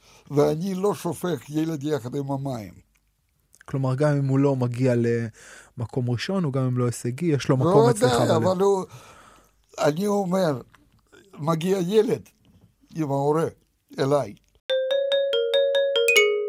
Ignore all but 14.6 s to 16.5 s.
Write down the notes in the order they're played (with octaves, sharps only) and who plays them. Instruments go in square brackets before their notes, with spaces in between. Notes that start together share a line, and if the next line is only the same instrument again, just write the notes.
[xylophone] C5
C#5
C#5
A#4
C#5
C#5
A#4
D#7
G#4 C#7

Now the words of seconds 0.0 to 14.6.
ואני לא שופך ילד יחד עם המים. כלומר, גם אם הוא לא מגיע למקום ראשון, או גם אם לא הישגי, יש לו מקום אצלך. ודאי, בלב. אבל הוא... אני אומר, מגיע ילד עם ההורה אליי,